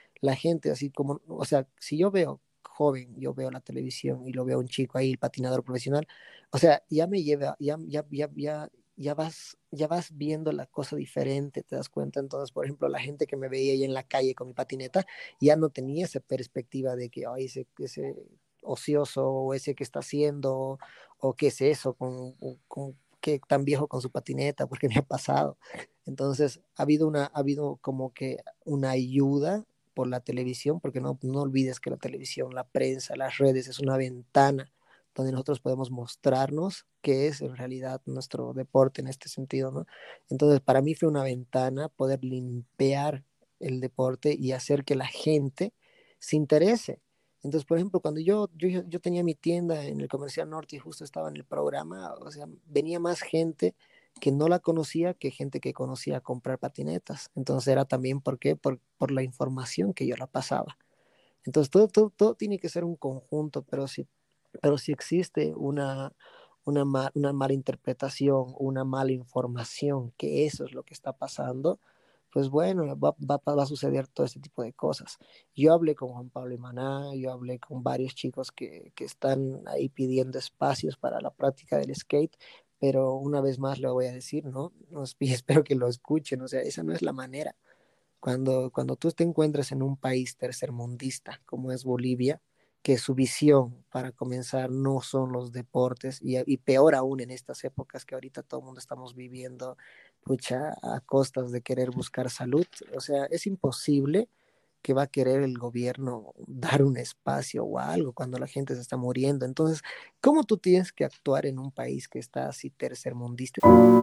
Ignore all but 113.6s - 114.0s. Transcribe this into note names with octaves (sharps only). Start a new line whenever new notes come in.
A#2 F#3 A#3 D4 B5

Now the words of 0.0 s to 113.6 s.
la gente así como, o sea, si yo veo joven, yo veo la televisión y lo veo un chico ahí, el patinador profesional, o sea, ya me lleva, ya, ya, ya, ya, ya vas, ya vas viendo la cosa diferente, te das cuenta. Entonces, por ejemplo, la gente que me veía ahí en la calle con mi patineta, ya no tenía esa perspectiva de que, ay, ese, ese ocioso, o ese que está haciendo, o qué es eso, con, con qué tan viejo con su patineta, porque me ha pasado. Entonces, ha habido una, ha habido como que una ayuda por la televisión, porque no, no olvides que la televisión, la prensa, las redes es una ventana donde nosotros podemos mostrarnos qué es en realidad nuestro deporte en este sentido, ¿no? Entonces, para mí fue una ventana poder limpiar el deporte y hacer que la gente se interese. Entonces, por ejemplo, cuando yo, yo, yo tenía mi tienda en el Comercial Norte y justo estaba en el programa, o sea, venía más gente que no la conocía que gente que conocía comprar patinetas. Entonces era también ¿por qué? Por, por la información que yo la pasaba. Entonces todo, todo, todo, tiene que ser un conjunto, pero si, pero si existe una, una, una mala interpretación, una mala información, que eso es lo que está pasando, pues bueno, va, va, va, a suceder todo este tipo de cosas. Yo hablé con Juan Pablo y Maná, yo hablé con varios chicos que, que están ahí pidiendo espacios para la práctica del skate, pero una vez más lo voy a decir, ¿no? Y espero que lo escuchen, o sea, esa no es la manera. Cuando, cuando tú te encuentras en un país tercermundista como es Bolivia, que su visión para comenzar no son los deportes y, peor aún en estas épocas que ahorita todo el mundo estamos viviendo, pucha, a costas de querer buscar salud, o sea, es imposible que va a querer el gobierno dar un espacio o algo cuando la gente se está muriendo. Entonces, ¿cómo tú tienes que actuar en un país que está así tercermundista?